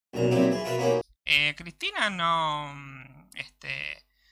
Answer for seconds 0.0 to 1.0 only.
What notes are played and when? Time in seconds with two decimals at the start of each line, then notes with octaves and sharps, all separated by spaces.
0.14 B1 F#2 A#2 A#5
0.31 A#2 F#3 C4 D#4 E4 G4
0.51 E3 G#4
0.64 F4 F#4 A#4 B4 D#5 E5
0.78 A#3 B3 C#4 D#4 F#4 G4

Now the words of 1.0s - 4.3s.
Eh, Cristina no, mm, este,